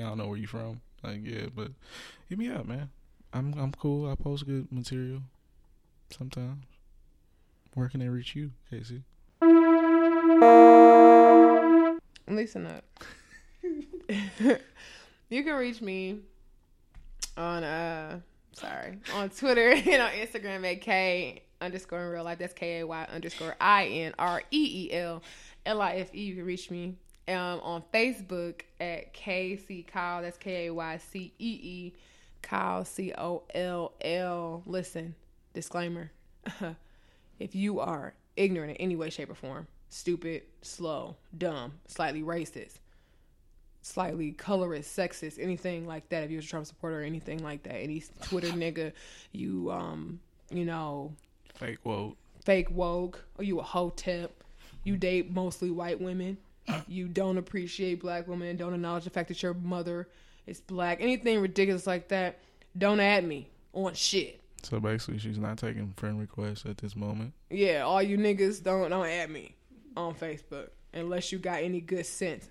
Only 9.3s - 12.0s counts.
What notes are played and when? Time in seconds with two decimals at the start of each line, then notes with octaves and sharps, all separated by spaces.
9.42 E4
10.42 A#3